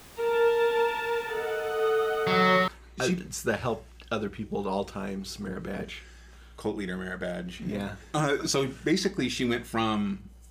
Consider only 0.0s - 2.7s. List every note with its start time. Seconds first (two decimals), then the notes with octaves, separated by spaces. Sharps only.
0.20 A#4 A5
1.31 A4 D#5 F#5
2.27 F#3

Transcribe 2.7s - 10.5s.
Uh, it's the help other people at all times merit badge. cult leader merit badge. Yeah. Uh, so basically, she went from